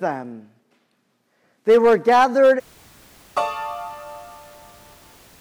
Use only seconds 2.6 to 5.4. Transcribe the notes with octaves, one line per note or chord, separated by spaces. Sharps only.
D5 F5 A5 C#6 D#6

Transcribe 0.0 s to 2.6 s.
them. They were gathered